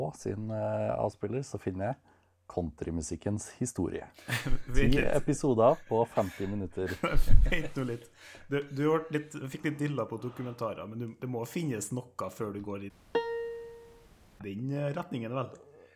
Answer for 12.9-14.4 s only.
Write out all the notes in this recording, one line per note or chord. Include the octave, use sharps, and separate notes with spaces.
A#4